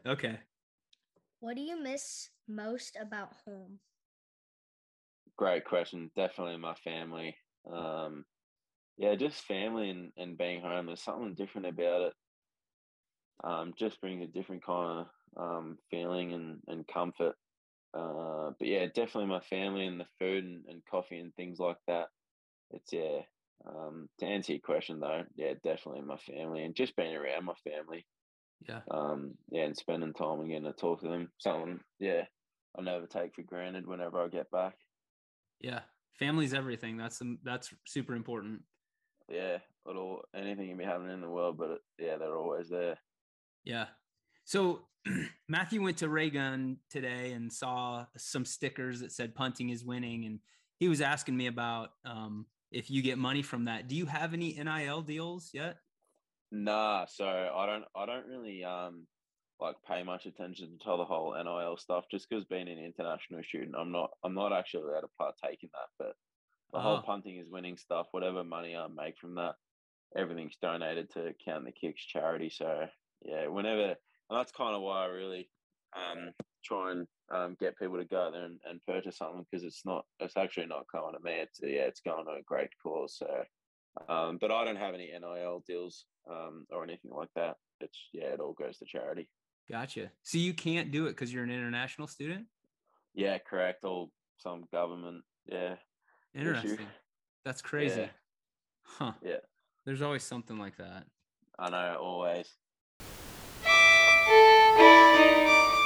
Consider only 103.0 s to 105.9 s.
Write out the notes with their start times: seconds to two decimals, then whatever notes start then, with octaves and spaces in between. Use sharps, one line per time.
103.65 E5 D6
104.27 A4
104.78 E4 D5
105.16 D#4
105.47 D6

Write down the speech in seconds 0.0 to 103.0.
Okay. What do you miss most about home? Great question. Definitely my family. Um, yeah, just family and, and being home. There's something different about it. Um, just brings a different kind of um, feeling and, and comfort. Uh, but yeah, definitely my family and the food and, and coffee and things like that. It's yeah. Um, to answer your question though, yeah, definitely my family and just being around my family. Yeah. Um, yeah, and spending time again to talk to them. Something, yeah, I never take for granted whenever I get back. Yeah. Family's everything. That's that's super important. Yeah, little anything can be happening in the world, but yeah, they're always there. Yeah. So Matthew went to Raygun today and saw some stickers that said punting is winning, and he was asking me about um, if you get money from that. Do you have any NIL deals yet? Nah, so I don't I don't really um like pay much attention to the whole NIL stuff just because being an international student, I'm not I'm not actually allowed to partake in that. But the whole ah. punting is winning stuff, whatever money I make from that, everything's donated to Count the Kicks charity. So yeah, whenever and that's kind of why I really um try and um, get people to go there and, and purchase something because it's not it's actually not going to me. It's yeah, it's going to a great cause. So um, but I don't have any NIL deals um, or anything like that. It's yeah, it all goes to charity. Gotcha. So you can't do it because you're an international student. Yeah, correct. All some government. Yeah. Interesting. Issue. That's crazy. Yeah. Huh. Yeah. There's always something like that. I know. Always.